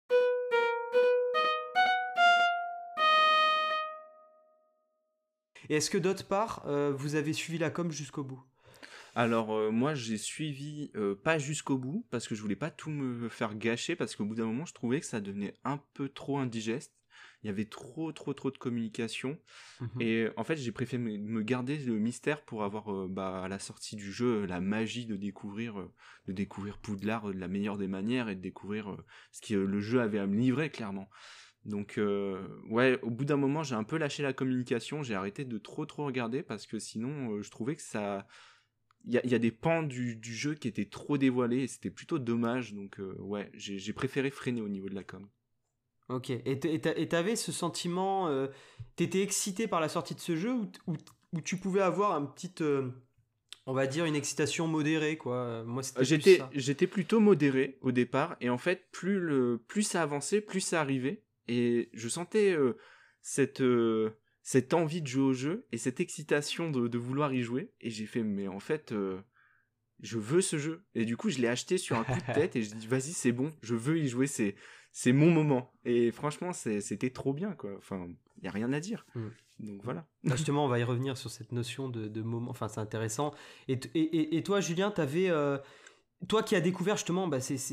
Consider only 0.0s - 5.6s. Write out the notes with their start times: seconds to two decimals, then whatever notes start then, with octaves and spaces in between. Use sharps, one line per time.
0.10 B4
0.52 A#4
0.93 B4
1.35 D#5
1.76 F#5
2.17 F5
2.99 D#5